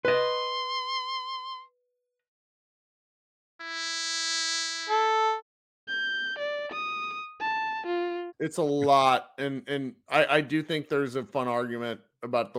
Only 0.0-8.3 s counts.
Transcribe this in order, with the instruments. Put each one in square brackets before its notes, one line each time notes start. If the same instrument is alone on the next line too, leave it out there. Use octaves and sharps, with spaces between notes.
[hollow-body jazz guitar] B4 D#5 [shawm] C6
[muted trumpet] E4
[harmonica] A4
[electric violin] G6
D5
D#6
A5
F4